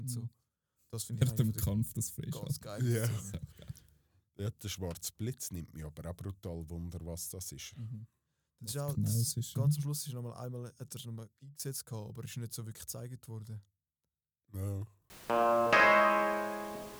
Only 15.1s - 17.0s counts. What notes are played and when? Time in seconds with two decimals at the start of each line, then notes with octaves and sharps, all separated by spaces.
15.30 A#2
15.73 G#3 E4 C5 C#5 D#5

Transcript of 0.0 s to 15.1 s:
und so. Mhm. Das finde ich Nach dem Kampf das frisch. ganz geil. Ja. Das ist auch geil. Ja, der schwarze Blitz nimmt mich aber auch brutal Wunder, was das ist. Mhm. Das ist auch, genau das, ist, ganz ja. am Schluss ist noch mal einmal, hat er noch mal eingesetzt, gehabt, aber ist nicht so wirklich gezeigt worden. Ja.